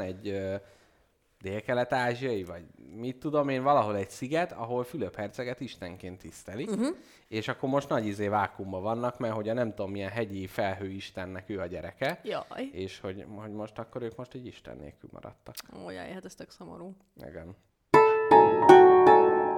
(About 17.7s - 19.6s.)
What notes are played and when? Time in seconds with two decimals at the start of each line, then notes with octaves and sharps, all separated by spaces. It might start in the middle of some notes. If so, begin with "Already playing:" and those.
17.94 A4 A5 B5
18.31 A4 G#5 A#5
18.62 A#5
18.69 F#4 G5 A5
19.07 A4 G#5 A#5